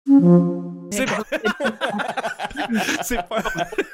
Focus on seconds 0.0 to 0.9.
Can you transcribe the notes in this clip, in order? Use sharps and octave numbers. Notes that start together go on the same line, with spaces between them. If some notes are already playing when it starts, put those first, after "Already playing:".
C#4
F3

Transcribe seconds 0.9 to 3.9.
C'est pas. C'est pas.